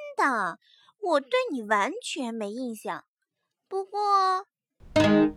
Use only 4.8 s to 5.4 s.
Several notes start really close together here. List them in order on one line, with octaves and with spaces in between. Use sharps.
D#4 D#3 G#3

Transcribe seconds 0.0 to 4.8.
的，我对你完全没印象。不过